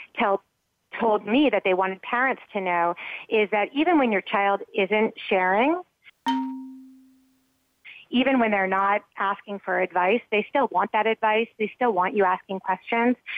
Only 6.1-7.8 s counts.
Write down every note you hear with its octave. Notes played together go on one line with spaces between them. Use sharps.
C4 A#5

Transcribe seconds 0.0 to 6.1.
tell told me that they wanted parents to know is that even when your child isn't sharing,